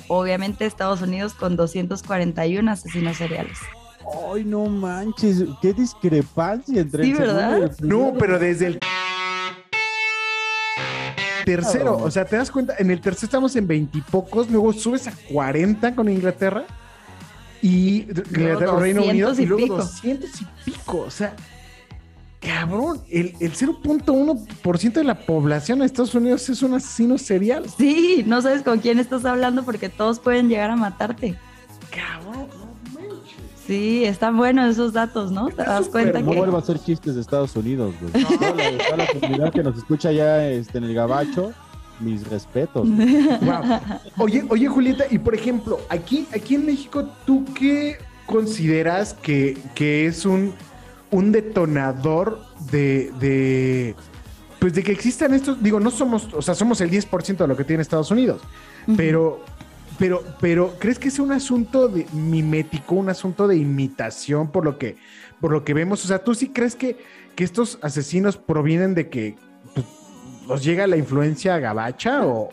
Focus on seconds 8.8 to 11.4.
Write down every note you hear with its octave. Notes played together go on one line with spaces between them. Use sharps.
F#3
A4
C2
G3